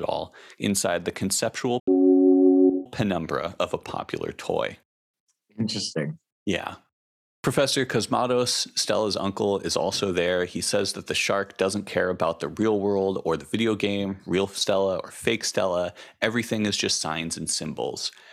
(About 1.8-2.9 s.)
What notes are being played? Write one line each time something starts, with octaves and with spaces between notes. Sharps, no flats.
C#4 F#4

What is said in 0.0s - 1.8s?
all, inside the conceptual